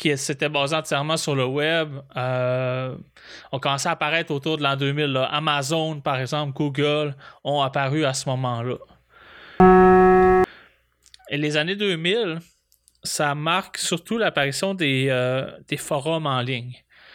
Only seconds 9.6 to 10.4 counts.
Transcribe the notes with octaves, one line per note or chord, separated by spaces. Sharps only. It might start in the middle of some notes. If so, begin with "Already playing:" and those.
Already playing: F#3